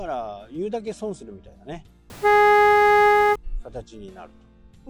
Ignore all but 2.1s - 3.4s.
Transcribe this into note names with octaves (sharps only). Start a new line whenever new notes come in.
G#4